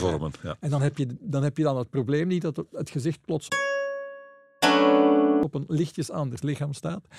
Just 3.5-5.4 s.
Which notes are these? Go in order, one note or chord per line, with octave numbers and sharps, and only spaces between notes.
C#5
F#3 A3 C#4 D4 B4